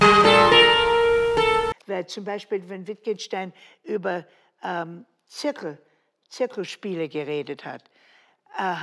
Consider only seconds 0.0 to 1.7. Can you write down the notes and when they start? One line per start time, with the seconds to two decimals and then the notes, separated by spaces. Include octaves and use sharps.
0.01 G3
0.24 A#2 A4
0.51 A#4
1.37 A4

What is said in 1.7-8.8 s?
Weil zum Beispiel, wenn Wittgenstein über ähm, Zirkel, Zirkelspiele geredet hat, äh,